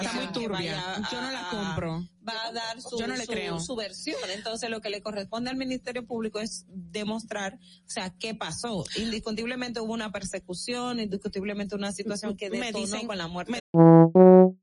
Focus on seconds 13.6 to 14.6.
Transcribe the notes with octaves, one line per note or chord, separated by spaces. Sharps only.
E3
F#3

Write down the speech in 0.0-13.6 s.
Que está muy turbia. vaya Yo no la compro. Va a dar su, Yo no le su- creo. su versión. Entonces lo que le corresponde al Ministerio Público es demostrar, o sea, qué pasó. Indiscutiblemente hubo una persecución, indiscutiblemente una situación que me detonó dicen, con la muerte me